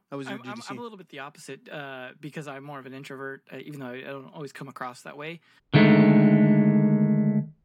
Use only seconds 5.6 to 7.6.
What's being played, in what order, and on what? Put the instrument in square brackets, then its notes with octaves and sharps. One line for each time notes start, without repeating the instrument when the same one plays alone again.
[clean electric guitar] D3 D#3 G#3 A3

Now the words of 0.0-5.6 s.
How was your I'm, I'm, GDC? I'm a little bit the opposite uh, because I'm more of an introvert, uh, even though I don't always come across that way.